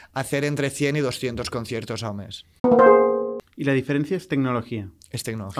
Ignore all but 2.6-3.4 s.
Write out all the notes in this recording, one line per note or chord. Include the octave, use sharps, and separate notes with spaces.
B3
A#3
C5
G#4